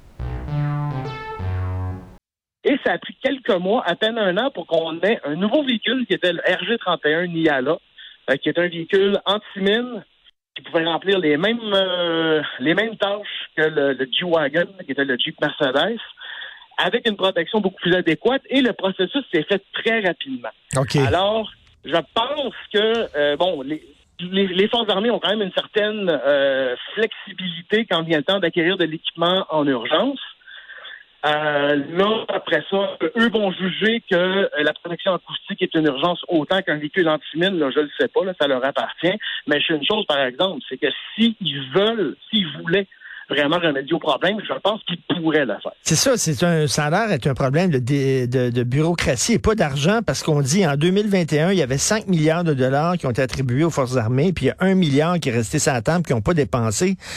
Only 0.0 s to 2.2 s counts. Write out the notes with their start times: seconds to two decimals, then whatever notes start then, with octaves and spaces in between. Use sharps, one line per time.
0.19 B1
0.48 D3
0.91 C3
1.05 A4
1.39 F#2